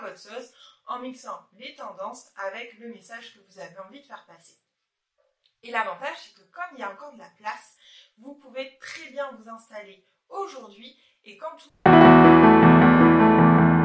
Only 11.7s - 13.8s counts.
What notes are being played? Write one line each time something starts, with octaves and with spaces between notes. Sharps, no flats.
E2 F#4
E4
E2 F#4
E3
A3
E2
E2
E3
A3
E2
E2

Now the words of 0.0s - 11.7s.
votre sauce en mixant les tendances avec le message que vous avez envie de faire passer. Et l'avantage, c'est que comme il y a encore de la place, vous pouvez très bien vous installer aujourd'hui. Et quand tout